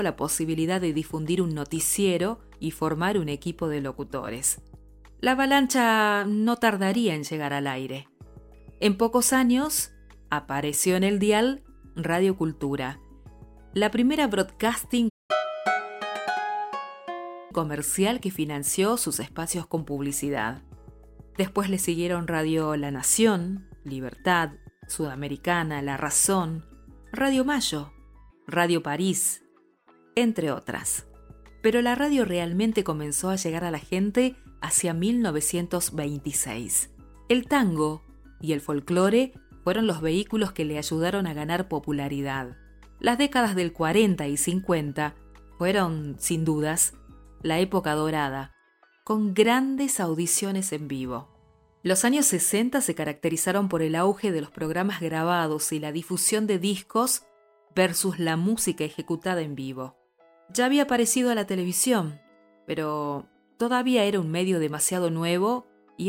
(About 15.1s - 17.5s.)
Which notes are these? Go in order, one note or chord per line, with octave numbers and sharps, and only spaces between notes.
D#5 E5 F#5
G#4 E5 F#5
D#5 G#5
G5
F#5 G#5
G#4
C#5
F4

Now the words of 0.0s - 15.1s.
la posibilidad de difundir un noticiero y formar un equipo de locutores. La avalancha no tardaría en llegar al aire. En pocos años apareció en el dial Radio Cultura, la primera broadcasting